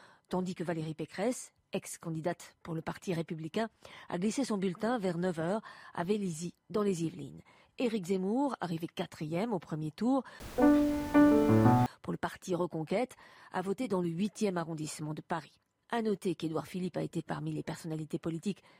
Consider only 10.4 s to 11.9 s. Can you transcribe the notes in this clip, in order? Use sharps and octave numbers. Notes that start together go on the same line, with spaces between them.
B3
D4
D4
A3
A2
B2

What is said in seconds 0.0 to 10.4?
tandis que Valérie Pécresse, ex-candidate pour le Parti républicain, a glissé son bulletin vers 9h à Vélizy, dans les Yvelines. Éric Zemmour, arrivé quatrième au premier tour